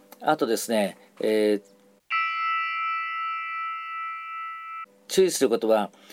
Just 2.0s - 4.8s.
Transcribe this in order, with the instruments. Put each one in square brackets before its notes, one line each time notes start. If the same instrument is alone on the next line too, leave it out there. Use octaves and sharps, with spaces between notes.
[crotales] E6 B6 C7 D7 E7 F7